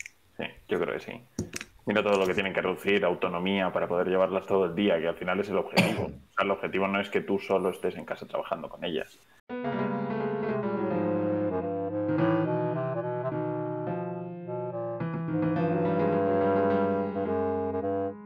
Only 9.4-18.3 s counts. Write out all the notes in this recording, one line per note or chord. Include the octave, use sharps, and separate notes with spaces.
B3
C#3 A#3
G3
C3 G#3
C#3
A3
G#3
C#3 A3
C3 G#3
A#2 G3
A2 F#3
G#2 F3
F#2
G2
G#2
D#3
A2 E3
B2
C3
A#2
B2
C3
B2 D#3
F3
B2
A#2
E3
E3
G#2 D#3
E3
G2 F3
F#3
G3
G#3
G#3
F#3
G3
G#3
G3
G2
F#2 G#3
F#2
G2